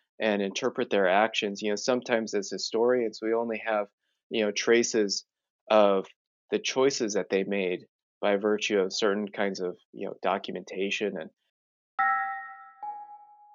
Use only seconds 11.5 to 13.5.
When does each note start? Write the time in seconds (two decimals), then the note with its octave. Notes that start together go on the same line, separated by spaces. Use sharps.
11.99 G5 E6 F6 G#6 A#6 B6
12.83 G#5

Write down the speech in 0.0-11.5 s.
and interpret their actions. You know, sometimes as historians, we only have you know traces of the choices that they made by virtue of certain kinds of you know documentation and